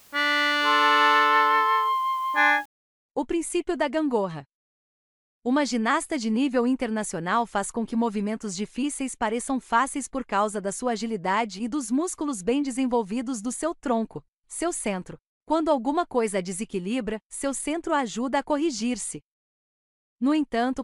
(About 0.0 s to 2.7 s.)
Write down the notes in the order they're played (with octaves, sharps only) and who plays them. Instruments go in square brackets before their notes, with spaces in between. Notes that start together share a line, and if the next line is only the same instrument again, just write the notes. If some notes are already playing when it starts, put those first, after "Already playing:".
[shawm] D4 [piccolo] B6
[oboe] A4 [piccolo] C6
[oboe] D4 [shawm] G#5